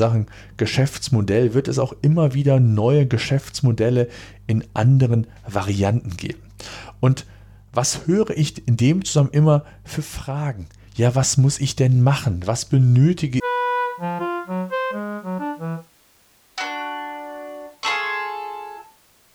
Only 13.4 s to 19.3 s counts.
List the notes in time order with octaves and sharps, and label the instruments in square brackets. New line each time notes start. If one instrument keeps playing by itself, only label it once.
[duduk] B4
F3
F4
F#3
C5
G#3
F#3
D4
E3
[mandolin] D4 F#4
F4 G#4 A4 C#6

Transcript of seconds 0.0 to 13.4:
Sachen Geschäftsmodell wird es auch immer wieder neue Geschäftsmodelle in anderen Varianten geben. Und was höre ich in dem Zusammenhang immer für Fragen? Ja, was muss ich denn machen? Was benötige